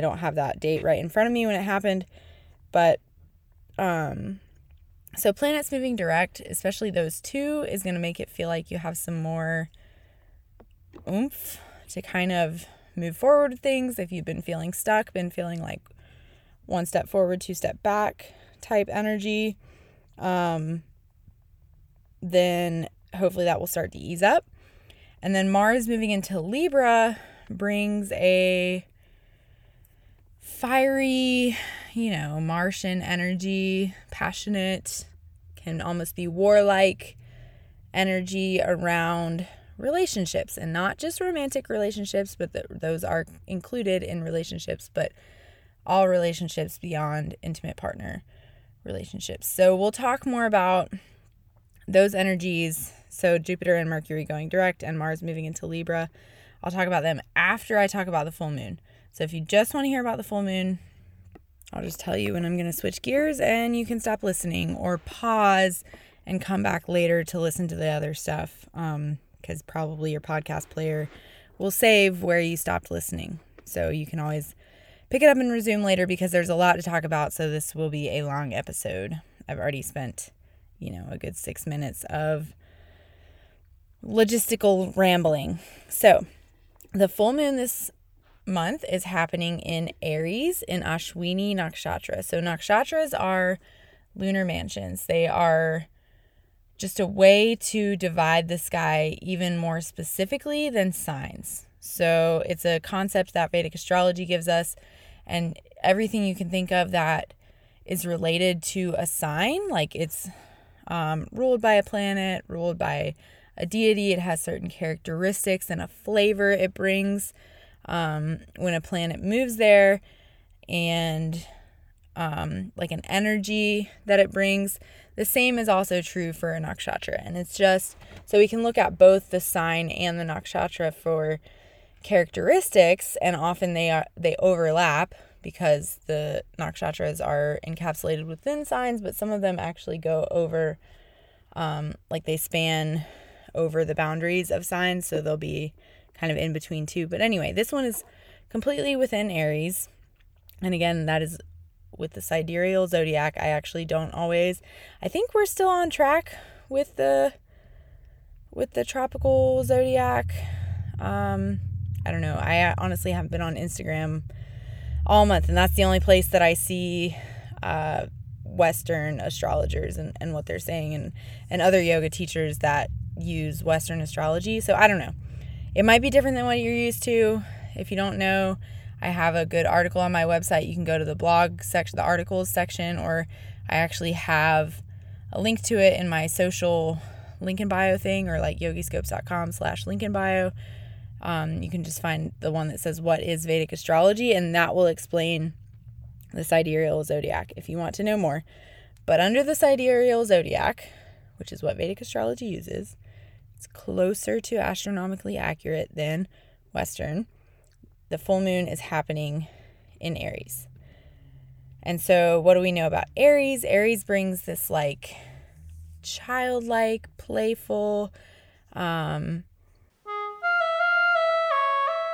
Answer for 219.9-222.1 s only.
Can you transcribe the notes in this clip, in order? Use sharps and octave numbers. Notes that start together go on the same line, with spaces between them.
G#4
F5
E5
F5
E5
C#5
E5